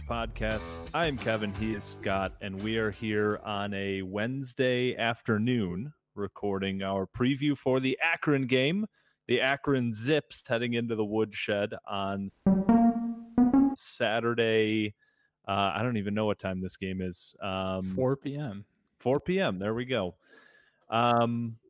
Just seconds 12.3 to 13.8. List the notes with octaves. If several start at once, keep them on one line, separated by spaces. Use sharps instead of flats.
G3
A#3
B3
C#4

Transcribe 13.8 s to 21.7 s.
Saturday. Uh, I don't even know what time this game is. Um, 4 p.m. 4 p.m. There we go. Um,